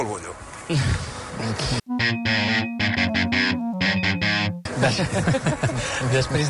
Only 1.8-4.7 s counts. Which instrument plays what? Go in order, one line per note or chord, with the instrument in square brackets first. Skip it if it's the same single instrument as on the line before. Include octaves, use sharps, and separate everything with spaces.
[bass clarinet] B3
[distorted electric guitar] A#2 [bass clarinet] A#3
[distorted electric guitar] A2
G#2
A2
[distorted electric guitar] G#2 [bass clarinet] A#3
[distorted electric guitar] F#2 [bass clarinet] A#3
[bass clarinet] A3
[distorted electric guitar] F#2 [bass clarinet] A#3
[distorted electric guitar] F#2 [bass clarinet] B3
[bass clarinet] B3
A#3
F#3
[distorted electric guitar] F#2
[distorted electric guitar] G2 [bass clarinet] F#3
[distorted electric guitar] G2
[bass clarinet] F3
[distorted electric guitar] G#2
[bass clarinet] F3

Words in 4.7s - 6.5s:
Després